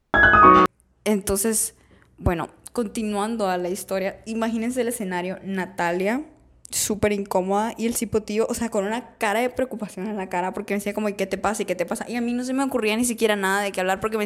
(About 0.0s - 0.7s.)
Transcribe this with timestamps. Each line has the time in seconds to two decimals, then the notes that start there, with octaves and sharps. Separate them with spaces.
0.14 G#6
0.23 F#6
0.33 D#6
0.42 F#3 B3 D#4 F#4 C#6